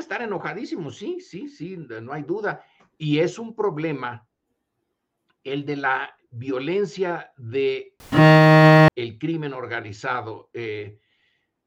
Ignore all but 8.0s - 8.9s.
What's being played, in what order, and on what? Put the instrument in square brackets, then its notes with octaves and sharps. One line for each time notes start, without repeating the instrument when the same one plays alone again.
[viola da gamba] D#3